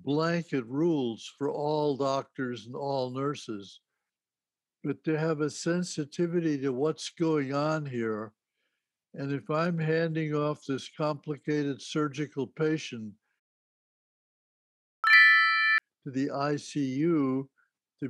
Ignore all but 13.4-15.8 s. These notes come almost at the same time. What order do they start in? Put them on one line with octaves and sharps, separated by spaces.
E6 A6 D7 B6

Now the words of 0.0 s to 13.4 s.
blanket rules for all doctors and all nurses, but to have a sensitivity to what's going on here. And if I'm handing off this complicated surgical patient